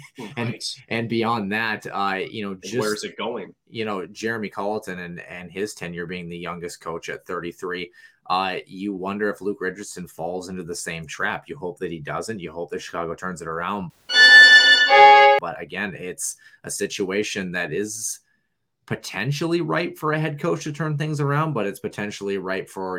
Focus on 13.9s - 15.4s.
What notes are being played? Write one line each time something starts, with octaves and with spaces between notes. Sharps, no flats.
F#6 A6
G#4 C#5